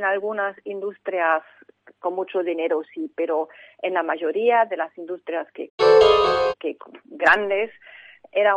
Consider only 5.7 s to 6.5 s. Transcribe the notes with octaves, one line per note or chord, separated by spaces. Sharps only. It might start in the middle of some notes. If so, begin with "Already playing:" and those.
F#4 A4 B4 C5 D5
G#4 D#5 F5 G#5 B5 C6
F#4 C5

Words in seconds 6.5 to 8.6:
que grandes era